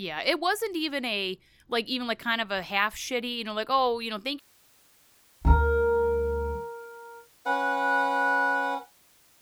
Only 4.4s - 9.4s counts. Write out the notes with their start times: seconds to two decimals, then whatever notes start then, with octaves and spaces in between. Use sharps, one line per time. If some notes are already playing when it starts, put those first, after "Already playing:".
5.45 D2 G3 A#4 A#5
7.46 C#4 B4 F#5